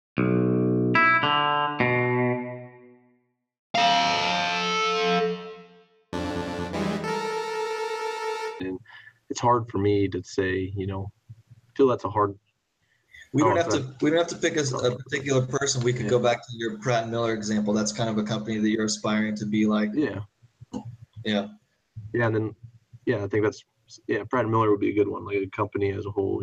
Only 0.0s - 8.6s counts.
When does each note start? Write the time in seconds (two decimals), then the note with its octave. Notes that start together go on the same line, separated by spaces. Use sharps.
0.18 B1
0.95 E4
1.23 D3
1.80 B2
3.75 A4 F5
6.13 F2 D4
6.73 E3 G3 G#3
7.04 A4 A#4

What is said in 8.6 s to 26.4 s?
And it's hard for me to say. You know, I feel that's a hard. We don't Oh, have to. We don't have to pick a, a particular person. We could Yeah. go back to your Pratt and Miller example. That's kind of a company that you're aspiring to be like. Yeah. Yeah. Yeah, and then yeah, I think that's yeah, Pratt and Miller would be a good one, like a company as a whole,